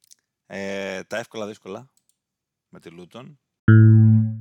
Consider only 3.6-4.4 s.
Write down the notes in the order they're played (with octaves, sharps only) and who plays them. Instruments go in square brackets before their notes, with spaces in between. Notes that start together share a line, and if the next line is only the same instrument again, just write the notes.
[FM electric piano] A2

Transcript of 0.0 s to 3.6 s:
Ε, τα εύκολα δύσκολα με τη Λούτον.